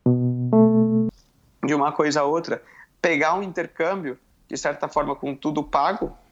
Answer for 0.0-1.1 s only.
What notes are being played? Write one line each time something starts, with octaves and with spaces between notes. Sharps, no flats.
B2
A3